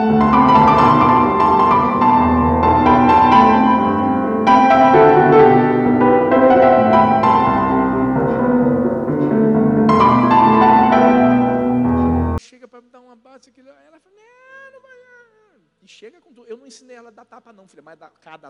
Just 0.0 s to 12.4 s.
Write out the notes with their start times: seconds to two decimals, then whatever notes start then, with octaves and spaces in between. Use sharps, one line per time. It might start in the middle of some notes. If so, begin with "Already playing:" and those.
Already playing: G2 A3 F#5 A5
0.10 D2
0.21 C6
0.32 C4 B5 D6
0.49 B5
0.55 D2 A5 C6
0.68 D6
0.78 B1 A5 C6
1.01 B1 D6
1.09 A5 C6
1.24 G3
1.40 A5 C6
1.48 G3
1.59 C6
1.71 F#1 B5 D6
1.94 B2
2.01 A5 C6
2.17 E2
2.40 F#1
2.63 B1 A5 C6
2.86 B1 G5 B5
3.09 B1 A5 C6
3.32 A3 G5 B5
3.55 C4
3.78 G2
4.01 C4
4.24 A3
4.47 C4 G5 B5
4.70 C4 E5 G5
4.93 D3 F#4 A4
5.16 D3 F#4
5.32 A4
5.39 B2 G4
5.62 B2
5.85 B1
6.01 G4 B4
6.08 E4
6.31 C4 C5 E5
6.50 F#3 F#5
6.62 E5 G5
6.77 A2
6.93 G5 B5
7.00 A2
7.23 C2 A5 C6
7.47 C2
7.70 C3
7.93 C3
8.15 F#1
8.39 B3
8.62 F#1
8.84 F#3
9.08 D3
9.31 A3
9.54 G1
9.77 A3
9.89 C6
10.00 B2 B5 D6
10.23 E4
10.31 A5 C6
10.46 A3
10.54 B5
10.61 F#5 A5
10.69 C2
10.83 F#5
10.92 B3 E5 G5
11.15 B2
11.38 B3
11.61 B2
11.84 E2
12.07 E1